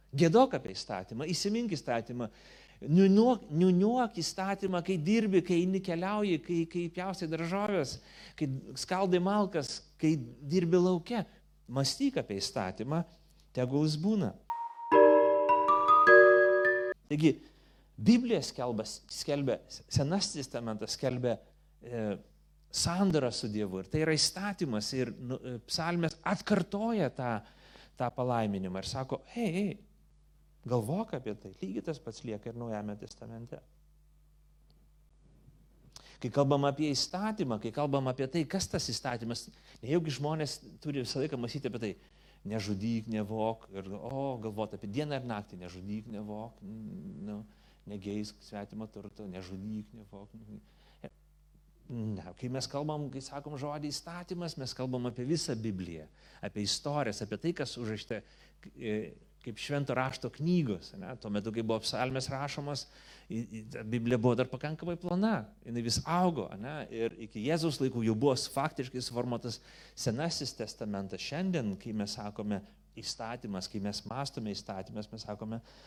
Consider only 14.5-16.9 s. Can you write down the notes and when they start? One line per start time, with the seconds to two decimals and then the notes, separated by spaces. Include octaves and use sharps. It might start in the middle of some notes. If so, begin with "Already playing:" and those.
Already playing: A#5
14.92 D#4 G4 A#4 D5 B5
15.49 B5
15.68 D6
15.88 D#6
16.07 F#4 A#4 D5 G#6
16.65 A6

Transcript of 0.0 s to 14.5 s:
Gėdok apie įstatymą, įsimink įstatymą, niuniuok, niuniuok įstatymą, kai dirbi, kai eini keliauji, kai, kai pjausi daržovės, kai skaldai malkas, kai dirbi laukia. Mąstyk apie įstatymą, tegul jis būna.